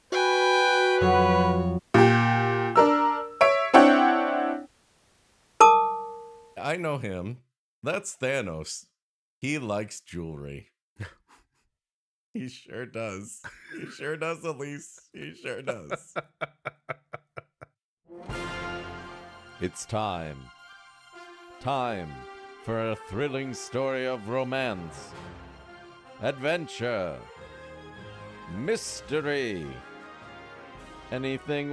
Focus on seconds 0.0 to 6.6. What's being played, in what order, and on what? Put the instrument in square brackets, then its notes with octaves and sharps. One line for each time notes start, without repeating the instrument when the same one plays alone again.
[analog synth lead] F#4 [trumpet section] B4 [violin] G5 G#5
[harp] F2 F#3 [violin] C#5
[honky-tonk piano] A#2 G4
D4 A#4 E6
C#5 E5 D7
C4 D4 E4 C#5 F#5 G5
[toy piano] A#4 A5 D6 D#6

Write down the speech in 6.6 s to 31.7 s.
I know him. That's Thanos. He likes jewelry. he sure does. He sure does, Elise. He sure does. It's time. Time for a thrilling story of romance, adventure, mystery, anything